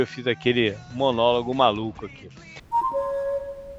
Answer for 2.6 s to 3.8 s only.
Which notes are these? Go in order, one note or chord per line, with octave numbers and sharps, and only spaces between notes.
A#5
C6
C#5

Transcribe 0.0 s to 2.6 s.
Eu fiz aquele monólogo maluco aqui.